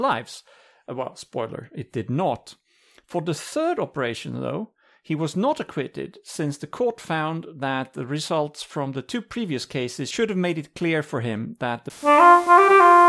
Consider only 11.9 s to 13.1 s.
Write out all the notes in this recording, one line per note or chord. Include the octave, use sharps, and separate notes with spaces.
D4
F4
F4
G4
G4
F4